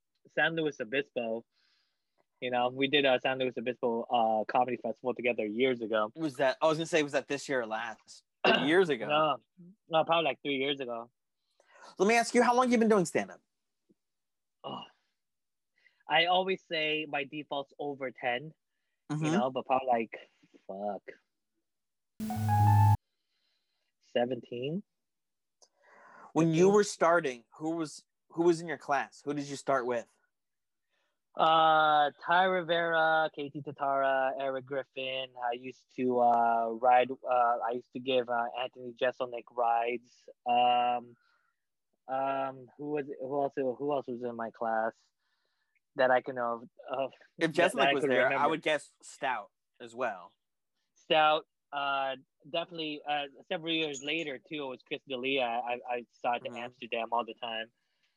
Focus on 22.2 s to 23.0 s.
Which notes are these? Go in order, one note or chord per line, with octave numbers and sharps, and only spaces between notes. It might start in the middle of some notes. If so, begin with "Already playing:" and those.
Already playing: A3
F#5
G#2
G#5
G#2
A5